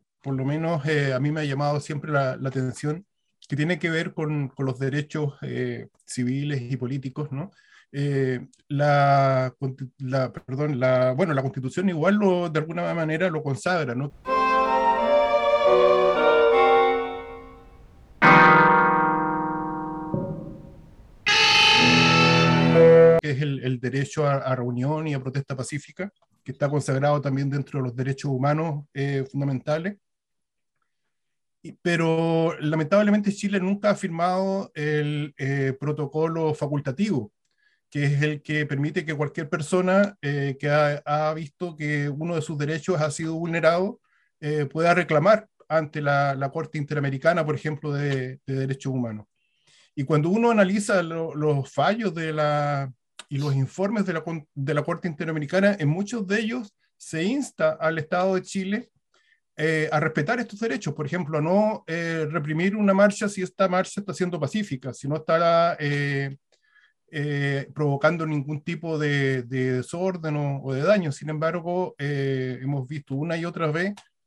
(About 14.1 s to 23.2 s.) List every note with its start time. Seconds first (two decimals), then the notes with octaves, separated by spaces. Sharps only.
14.27 G3 A3 C4 C5
14.68 A#5
14.99 A#3 D5
15.64 F3 B3 F#4
16.15 B3 D#4 A#4
16.52 C4 F#4 A#4 C#6
18.22 D#3 F3 G3 B3 D4 D#4
21.28 G#4 A4
21.75 E2 B2
22.74 E3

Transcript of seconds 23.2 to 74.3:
que es el, el derecho a, reunión y a protesta pacífica, que está consagrado también dentro de los derechos humanos eh, fundamentales. pero lamentablemente Chile nunca ha firmado el eh, protocolo facultativo, que es el que permite que cualquier persona que ha, ha, visto que uno de sus derechos ha sido vulnerado pueda reclamar ante la, Corte Interamericana, por ejemplo, de, Derechos Humanos. Y cuando uno analiza los fallos de la, y los informes de la, de Corte Interamericana, en muchos de ellos se insta al Estado de Chile eh, a respetar estos derechos, por ejemplo, a no eh, reprimir una marcha si esta marcha está siendo pacífica, si no está eh, provocando ningún tipo de, desorden o, o, de daño. Sin embargo, hemos visto una y otra vez